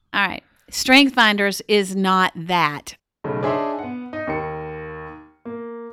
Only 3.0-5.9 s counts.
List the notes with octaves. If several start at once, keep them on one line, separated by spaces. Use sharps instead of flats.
B1 C#3 A3 B5
D4 D#4 G#4 C#5 E5 C6
B3 F#5
D#4
D#2 A#4 C#7
A#3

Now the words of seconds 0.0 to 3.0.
All right. Strength Finders is not that.